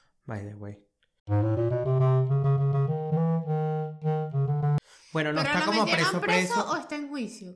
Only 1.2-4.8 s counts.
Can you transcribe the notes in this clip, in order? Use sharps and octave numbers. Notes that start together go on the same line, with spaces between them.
G#2
A2
A#2
B2
C3
C3
C#3
C#3
C#3
C#3
D#3
D#3
E3
D#3
D#3
C#3
D3
D3